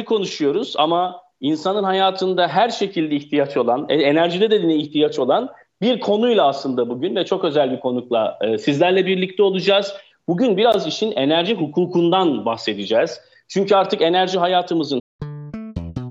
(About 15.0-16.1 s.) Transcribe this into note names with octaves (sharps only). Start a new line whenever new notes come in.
D3
A3
E2
B2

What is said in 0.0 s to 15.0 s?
konuşuyoruz ama insanın hayatında her şekilde ihtiyaç olan, e, enerjide de yine ihtiyaç olan bir konuyla aslında bugün ve çok özel bir konukla e, sizlerle birlikte olacağız. Bugün biraz işin enerji hukukundan bahsedeceğiz. Çünkü artık enerji hayatımızın